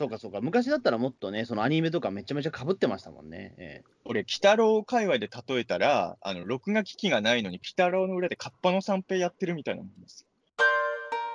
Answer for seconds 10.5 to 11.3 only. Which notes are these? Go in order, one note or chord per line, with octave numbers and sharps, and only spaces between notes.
A#4 D5 C6 G6
A#4